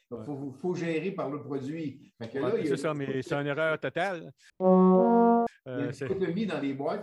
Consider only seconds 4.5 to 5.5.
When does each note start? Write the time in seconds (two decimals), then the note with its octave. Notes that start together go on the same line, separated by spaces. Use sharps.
4.61 F#3
4.97 A#3